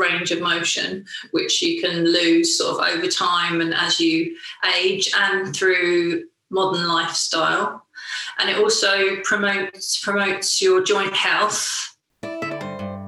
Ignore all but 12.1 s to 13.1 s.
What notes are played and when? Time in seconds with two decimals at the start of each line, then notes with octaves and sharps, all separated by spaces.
12.23 E4 D5
12.42 D3 E5
12.51 D5
12.61 G2 C5
12.79 G2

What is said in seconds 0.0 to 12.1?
range of motion which you can lose sort of over time and as you age and through modern lifestyle and it also promotes promotes your joint health